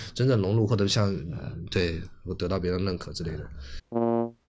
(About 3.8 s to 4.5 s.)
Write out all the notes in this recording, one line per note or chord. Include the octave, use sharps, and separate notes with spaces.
A#2